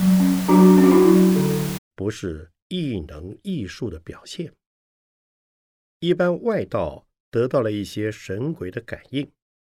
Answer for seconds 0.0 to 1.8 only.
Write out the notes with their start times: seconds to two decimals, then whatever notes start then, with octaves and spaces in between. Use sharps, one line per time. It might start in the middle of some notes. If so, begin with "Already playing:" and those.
Already playing: F#3
0.20 C#4
0.49 F#3 D4 F#4
0.78 C#4
0.84 F#4
0.92 E4
1.06 F#3
1.36 D3